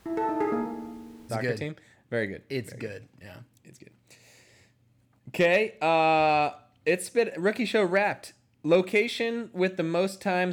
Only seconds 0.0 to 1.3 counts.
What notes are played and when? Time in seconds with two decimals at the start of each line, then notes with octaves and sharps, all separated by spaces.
0.06 E4
0.17 A4
0.29 D#4
0.40 G#4
0.52 A#3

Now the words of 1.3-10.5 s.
soccer good. team. Very good. It's Very good. Yeah. It's good. Okay. Uh, it's been rookie show wrapped. Location with the most time